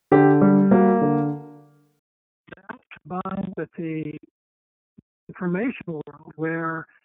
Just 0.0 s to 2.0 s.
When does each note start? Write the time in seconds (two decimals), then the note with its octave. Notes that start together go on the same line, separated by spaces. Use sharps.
0.12 D3 G4
0.41 G3
0.71 A#3 F#4
1.01 D3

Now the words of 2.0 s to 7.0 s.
that combined with the information world where